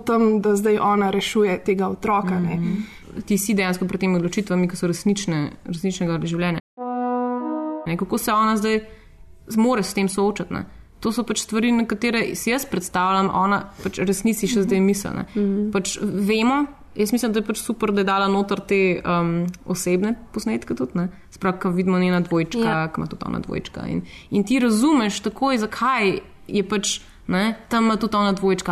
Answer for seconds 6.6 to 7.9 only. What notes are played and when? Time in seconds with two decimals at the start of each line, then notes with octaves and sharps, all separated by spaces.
6.79 B3
7.40 D#4